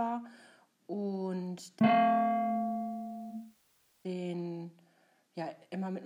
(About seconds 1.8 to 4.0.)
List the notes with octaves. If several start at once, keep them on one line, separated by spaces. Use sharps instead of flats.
A3 F5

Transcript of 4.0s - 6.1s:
den ja immer mit